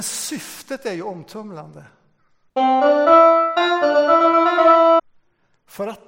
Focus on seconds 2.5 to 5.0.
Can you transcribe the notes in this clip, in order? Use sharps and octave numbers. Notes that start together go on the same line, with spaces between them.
C4
D4
E4
F4
D4
D4
E4
E4
E4
F4
E4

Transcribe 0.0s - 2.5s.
syftet är ju omtumlande.